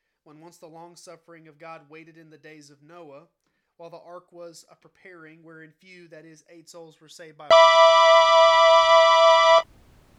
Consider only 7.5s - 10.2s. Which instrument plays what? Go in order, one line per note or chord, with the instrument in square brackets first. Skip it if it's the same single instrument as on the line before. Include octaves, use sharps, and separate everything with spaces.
[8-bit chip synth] E5 B5 D6